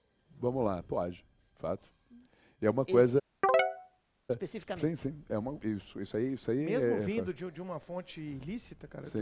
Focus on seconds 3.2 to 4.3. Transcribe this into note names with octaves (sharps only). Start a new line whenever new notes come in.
G4
C5
E5
F#5